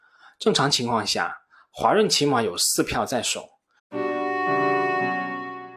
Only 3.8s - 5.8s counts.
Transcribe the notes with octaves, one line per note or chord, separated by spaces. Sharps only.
B2 G3 D4 F#4
C#3 E3 G3 D4
B2 F#3 C#4